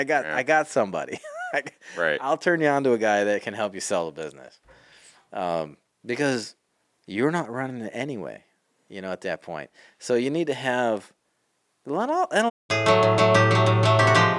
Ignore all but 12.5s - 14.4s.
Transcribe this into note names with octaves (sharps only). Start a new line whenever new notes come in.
A2 G#4
F#3 A3
A2
F#3 A3
A2 G4
F#3 A3
A2
F#3 A3
C3 G4
F#4
F3 G#3 G4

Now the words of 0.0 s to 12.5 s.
got Yeah. I got somebody. Right. I'll turn you on to a guy that can help you sell the business. Um, because you're not running it anyway, you know, at that point. So you need to have a lot of, and a